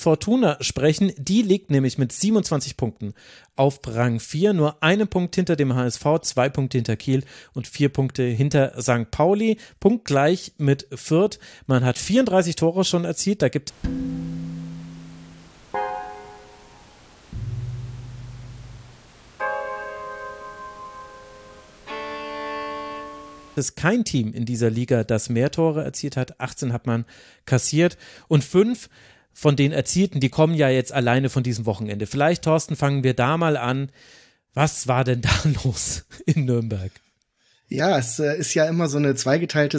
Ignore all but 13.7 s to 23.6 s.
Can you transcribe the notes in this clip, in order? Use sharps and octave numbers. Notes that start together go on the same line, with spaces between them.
E3 C4
G#4 C5 F#5 G#5 A#5 C6
G#1 B2
G#3 C5 C#5
A3 D4